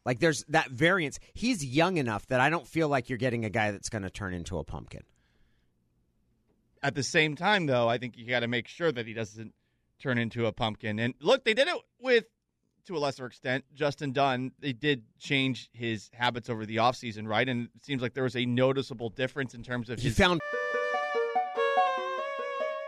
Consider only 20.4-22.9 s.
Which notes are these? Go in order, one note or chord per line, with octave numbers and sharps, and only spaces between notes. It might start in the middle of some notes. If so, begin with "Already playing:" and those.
Already playing: D5
B4
B4
F#5
A#4
F#5
A#4 C#5
F#5
C5
F#4
C#5 D#5
B4
D#5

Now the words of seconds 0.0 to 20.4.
Like there's that variance. He's young enough that I don't feel like you're getting a guy that's going to turn into a pumpkin. At the same time, though, I think you got to make sure that he doesn't turn into a pumpkin. And look, they did it with, to a lesser extent, Justin Dunn. They did change his habits over the offseason, right? And it seems like there was a noticeable difference in terms of He his found